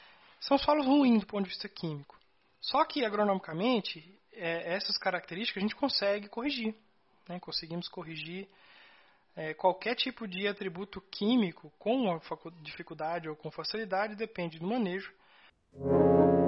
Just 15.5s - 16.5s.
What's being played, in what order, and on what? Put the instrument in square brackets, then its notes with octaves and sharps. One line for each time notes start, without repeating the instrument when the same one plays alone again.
[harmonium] F2 C#3
F4
D#4
D#4